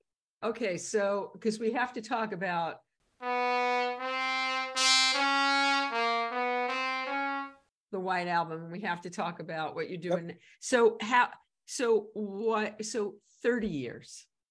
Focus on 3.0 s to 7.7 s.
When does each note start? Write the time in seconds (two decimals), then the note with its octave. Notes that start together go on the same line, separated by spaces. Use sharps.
3.22 B3
3.99 C4
4.76 C4
5.14 C#4
5.91 A#3
6.31 B3
6.69 C4
7.07 C#4